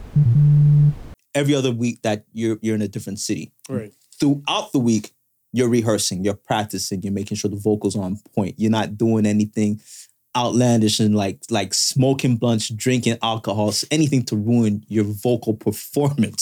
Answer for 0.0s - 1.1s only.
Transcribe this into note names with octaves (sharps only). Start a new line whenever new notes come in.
D3
A#2
D3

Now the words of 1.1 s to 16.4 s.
every other week that you're you're in a different city. Right. Throughout the week, you're rehearsing, you're practicing, you're making sure the vocals are on point. You're not doing anything outlandish and like like smoking blunts, drinking alcohol, anything to ruin your vocal performance.